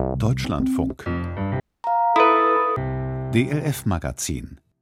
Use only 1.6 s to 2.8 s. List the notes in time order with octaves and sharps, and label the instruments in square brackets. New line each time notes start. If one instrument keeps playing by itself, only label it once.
[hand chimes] F5 A#5
[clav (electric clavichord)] E4 B4 [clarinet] A4 [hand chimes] D#6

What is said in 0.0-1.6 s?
Deutschlandfunk